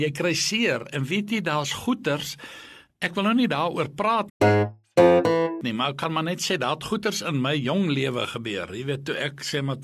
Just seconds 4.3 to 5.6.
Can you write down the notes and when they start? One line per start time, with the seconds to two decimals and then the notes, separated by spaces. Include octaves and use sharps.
4.41 G#2 G#3
4.97 F2 F3
5.25 E3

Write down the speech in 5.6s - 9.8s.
nie maar ek kan maar net sê daar het goeters in my jong lewe gebeur. Jy weet toe ek sê maar